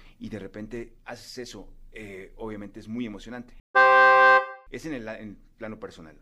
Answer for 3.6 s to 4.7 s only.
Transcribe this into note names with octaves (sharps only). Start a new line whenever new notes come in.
G4 C5